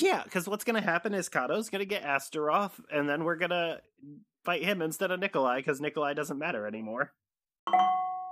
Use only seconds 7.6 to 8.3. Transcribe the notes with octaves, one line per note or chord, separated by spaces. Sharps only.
C#6
F#5
C#6